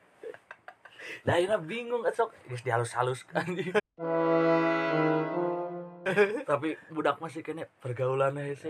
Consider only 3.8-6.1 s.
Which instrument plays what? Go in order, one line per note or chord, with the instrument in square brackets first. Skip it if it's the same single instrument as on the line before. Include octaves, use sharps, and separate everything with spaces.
[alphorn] E3 [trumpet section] C#4 E4 G#4 B4 E5
[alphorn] D#3
F3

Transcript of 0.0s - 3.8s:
Lah ini bingung esok. Geus dihalus-halus kan.